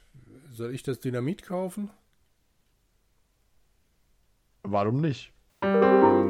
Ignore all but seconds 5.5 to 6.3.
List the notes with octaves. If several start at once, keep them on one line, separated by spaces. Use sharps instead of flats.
G3
A#4
C4 G#4
G4
G2 E4
F4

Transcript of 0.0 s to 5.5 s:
Soll ich das Dynamit kaufen? Warum nicht?